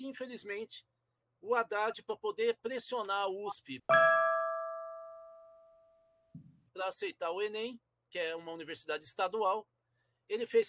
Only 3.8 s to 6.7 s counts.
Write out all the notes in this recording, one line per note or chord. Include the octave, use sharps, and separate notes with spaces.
E5 D6 E6 G#6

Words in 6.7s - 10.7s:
para aceitar o Enem, que é uma universidade estadual, ele fez